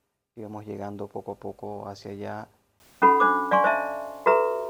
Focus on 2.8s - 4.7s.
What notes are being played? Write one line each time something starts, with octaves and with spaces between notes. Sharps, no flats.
C#4 D#4 F#4 A4 F#5 B5
D4 C5 D6
D5 F5 G#5 C6 C#6
C5 D#5 E5 A5
F#4 G4 A4 B4 E5 A#5